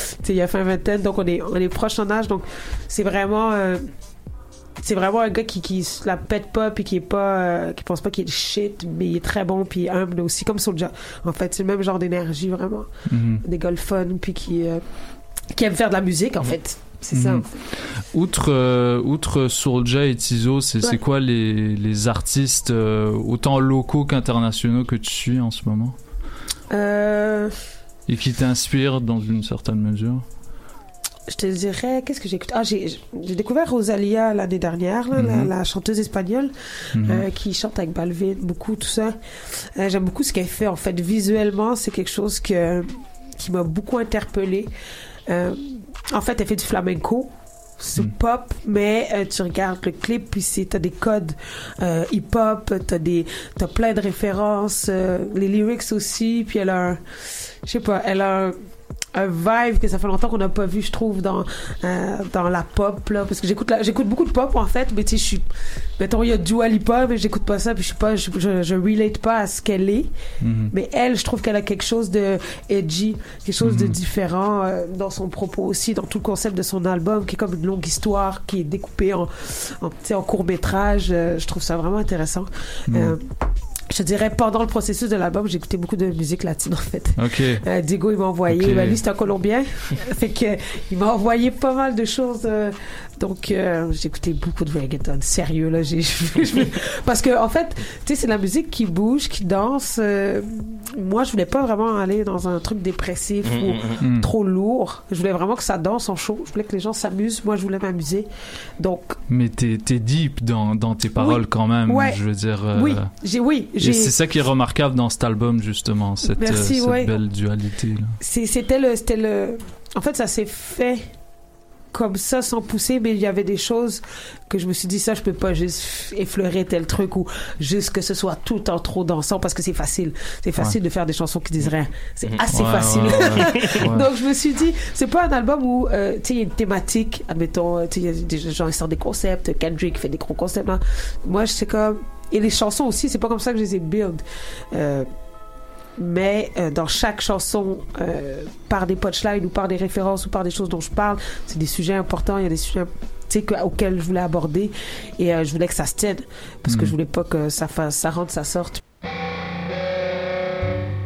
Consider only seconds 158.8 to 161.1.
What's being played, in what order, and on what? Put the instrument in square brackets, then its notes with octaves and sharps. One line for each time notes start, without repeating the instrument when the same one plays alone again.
[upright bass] F2 [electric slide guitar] F3 B4 G5
[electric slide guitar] F#3 C5 C#5
[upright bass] G2 D3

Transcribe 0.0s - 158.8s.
sais, il a fait un vingtaine, donc on est, on est proche en âge. Donc, c'est vraiment, euh, c'est vraiment un gars qui, qui se la pète pas puis qui est pas euh, qui pense pas qu'il est shit mais il est très bon puis humble aussi comme Soulja en fait c'est le même genre d'énergie vraiment. Mhm. des gars le fun puis qui euh, qui aime faire de la musique en fait. C'est ça Mhm. Outre, euh, outre Soulja et Tizo, c'est Ouais. quoi les, les artistes euh, autant locaux qu'internationaux que tu suis en ce moment? Euh, et qui t'inspirent dans une certaine mesure? Je te dirais qu'est-ce que j'ai écouté? Ah j'ai découvert Rosalia l'année dernière là, Mhm. la chanteuse espagnole Mhm. euh, qui chante avec Balvin beaucoup tout ça. Euh, j'aime beaucoup ce qu'elle fait en fait. Visuellement c'est quelque chose que qui m'a beaucoup interpellée. Euh, en fait elle fait du flamenco c'est pop mais euh, tu regardes le clip puis c'est t'as des codes euh, hip hop t'as des t'as plein de références euh, les lyrics aussi puis elle a un je sais pas elle a un, un vibe que ça fait longtemps qu'on n'a pas vu je trouve dans euh, dans la pop là parce que j'écoute j'écoute beaucoup de pop en fait mais tu sais je suis mettons il y a Dua Lipa mais j'écoute pas ça puis je suis pas je, je, je relate pas à ce qu'elle est Mhm. mais elle je trouve qu'elle a quelque chose de edgy quelque chose de Mhm. différent euh, dans son propos aussi dans tout le concept de son album qui est comme une longue histoire qui est découpée en en, tu sais, en court métrage je trouve ça vraiment intéressant. Euh, je dirais, pendant le processus de l'album, j'ai écouté beaucoup de musique latine, en fait. Ok. Euh, Diego, il m'a envoyé. Ok. Ben, lui, c'est un Colombien. fait que, il m'a envoyé pas mal de choses. euh, donc, euh, j'ai écouté beaucoup de reggaeton. Sérieux, là. J'ai, parce que, en fait, tu sais, c'est la musique qui bouge, qui danse. euh, moi, je voulais pas vraiment aller dans un truc dépressif Mm, ou mm, mm. trop lourd. Je voulais vraiment que ça danse en show. Je voulais que les gens s'amusent. Moi, je voulais m'amuser. Donc, Mais t'es t'es deep dans, dans tes paroles quand même. Ouais. Je veux dire. oui, j'ai, oui. C'est ça qui est remarquable dans cet album, justement, cette, Merci, euh, cette ouais. belle dualité. Là. C'est- C'était le, c'était le. En fait, ça s'est fait comme ça sans pousser, mais il y avait des choses que je me suis dit ça, je peux pas juste effleurer tel truc ou juste que ce soit tout temps trop dansant parce que c'est facile. C'est facile Ouais. de faire des chansons qui disent rien. C'est Mhm. assez Ouais, facile. ouais, ouais, ouais. Donc je me suis dit, c'est pas un album où euh, tu sais il y a une thématique, admettons, euh, tu sais il y a des gens qui sortent des concepts, Kendrick fait des gros concepts. là. Moi, c'est comme et les chansons aussi, c'est pas comme ça que je les ai build. Euh, mais euh, dans chaque chanson, euh, par des punchlines ou par des références ou par des choses dont je parle, c'est des sujets importants. Il y a des sujets que- auxquels je voulais aborder et euh, je voulais que ça se tienne parce que Mhm. je voulais pas que ça fasse, ça rentre, ça sorte.